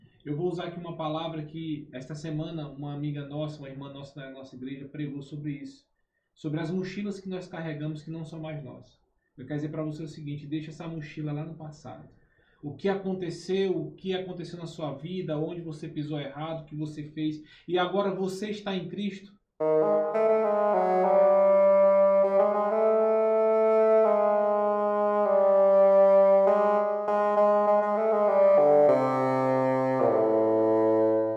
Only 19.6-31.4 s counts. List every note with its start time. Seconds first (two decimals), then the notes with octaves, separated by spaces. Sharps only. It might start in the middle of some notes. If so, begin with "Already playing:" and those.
Already playing: D#3
19.83 G#3
20.14 A3
20.29 A3
20.44 G#3
20.74 F#3
21.05 G3
22.24 G3
22.39 G#3
22.54 G#3
22.70 A3
24.05 G#3
25.25 G3
26.47 G#3
27.07 G#3
27.37 G#3
27.67 G#3
27.82 G#3
27.97 A3
28.12 G#3
28.28 G3
28.58 D3
28.88 C3
30.00 A#2
30.08 A2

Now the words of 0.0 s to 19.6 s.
Eu vou usar aqui uma palavra que esta semana uma amiga nossa, uma irmã nossa da nossa igreja pregou sobre isso, sobre as mochilas que nós carregamos que não são mais nossas. Eu quero dizer para você o seguinte: deixa essa mochila lá no passado. O que aconteceu, o que aconteceu na sua vida, onde você pisou errado, o que você fez, e agora você está em Cristo.